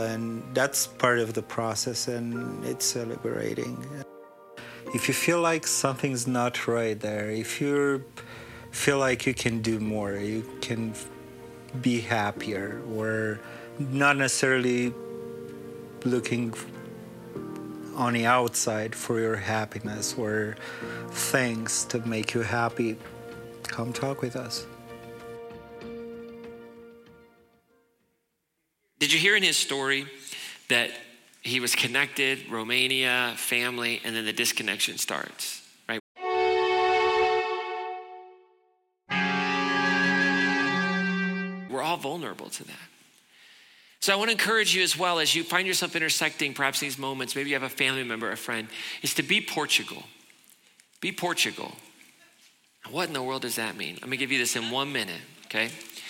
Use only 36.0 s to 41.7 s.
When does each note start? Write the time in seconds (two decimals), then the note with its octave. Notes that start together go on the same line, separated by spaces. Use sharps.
36.21 F#4 A4
39.11 C#3 F#3 G4 G#5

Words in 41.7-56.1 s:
We're all vulnerable to that. So I want to encourage you as well as you find yourself intersecting perhaps these moments, maybe you have a family member, a friend, is to be Portugal. Be Portugal. What in the world does that mean? Let me give you this in one minute, okay?